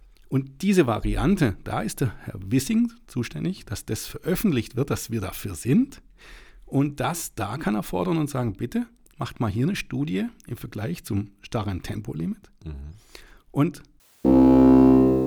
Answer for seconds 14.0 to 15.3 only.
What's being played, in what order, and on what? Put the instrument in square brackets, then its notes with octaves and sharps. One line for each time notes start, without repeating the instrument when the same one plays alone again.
[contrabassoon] C2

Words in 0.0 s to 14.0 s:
und diese Variante, da ist der Herr Wissing zuständig, dass das veröffentlicht wird, dass wir dafür sind. Und das, da kann er fordern und sagen, bitte, macht mal hier eine Studie im Vergleich zum starren Tempolimit mhm. und